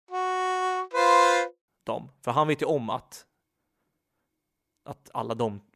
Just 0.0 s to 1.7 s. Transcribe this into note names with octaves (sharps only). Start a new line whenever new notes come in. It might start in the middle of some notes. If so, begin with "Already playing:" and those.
F#4
F4 B4 C5